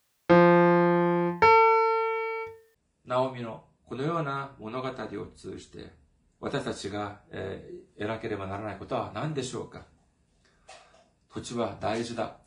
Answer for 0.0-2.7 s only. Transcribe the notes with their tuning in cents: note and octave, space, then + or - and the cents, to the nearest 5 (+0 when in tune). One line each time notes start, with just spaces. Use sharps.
F3 -10
A4 +35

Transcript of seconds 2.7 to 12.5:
ナオミのこのような物語を通じて、私たちが、えー、得なければならないことは何でしょうか土地は大事だ。